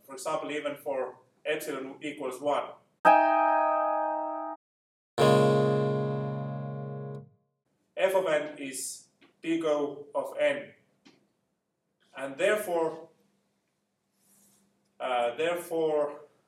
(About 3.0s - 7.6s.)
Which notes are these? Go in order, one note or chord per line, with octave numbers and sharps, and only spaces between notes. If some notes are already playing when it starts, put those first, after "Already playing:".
D#4 E5 G5 G#5
A#2 C#3 G#3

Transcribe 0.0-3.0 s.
For example, even for epsilon equals 1.